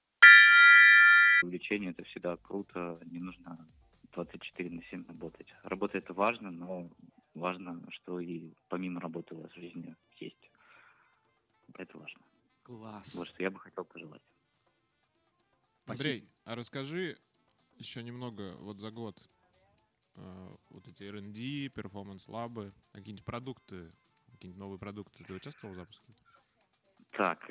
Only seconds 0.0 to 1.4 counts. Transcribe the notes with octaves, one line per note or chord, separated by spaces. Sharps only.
F6 G#6 A6 B6 D7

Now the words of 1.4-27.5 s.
увлечения, это всегда круто, не нужно 24 на 7 работать. Работа это важно, но важно, что и помимо работы у вас в жизни есть. Это важно. Класс. Вот что я бы хотел пожелать. Андрей, а расскажи еще немного вот за год э, вот эти R&D, performance lab ы, какие-нибудь продукты, какие-нибудь новые продукты. Ты участвовал в запуске? Так,